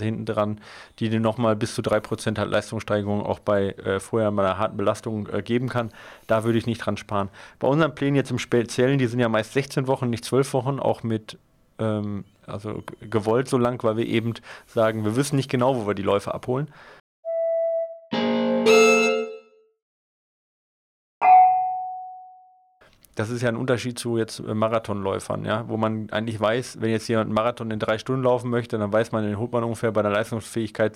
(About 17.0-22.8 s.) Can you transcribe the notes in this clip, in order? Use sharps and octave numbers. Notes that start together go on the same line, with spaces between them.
E5
A#3 G#4 C5
A4 F5 E6
F#5 A5 A#5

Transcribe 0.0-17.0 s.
hinten dran, die dir nochmal bis zu 3% halt Leistungssteigerung auch bei äh, vorher mal einer harten Belastung äh, geben kann. Da würde ich nicht dran sparen. Bei unseren Plänen jetzt im Speziellen, die sind ja meist 16 Wochen, nicht 12 Wochen, auch mit ähm, also gewollt so lang, weil wir eben sagen, wir wissen nicht genau, wo wir die Läufe abholen.